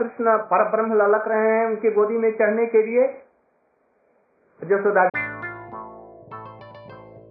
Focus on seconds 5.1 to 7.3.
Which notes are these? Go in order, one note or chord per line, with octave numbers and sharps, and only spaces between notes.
A1 A2 A3 D4
F4
A1 A2 A3
A1 A2 A3 A4
C5
D5
D5
A1 A2 A3 C5